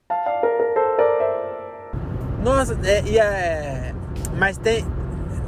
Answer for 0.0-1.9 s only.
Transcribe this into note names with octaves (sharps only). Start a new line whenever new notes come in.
F5 A5
D5 F5
A#4
A#4
A4 C5
A#4 D5
C5 E5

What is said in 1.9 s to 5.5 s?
Nossa, é, é. Mas tem.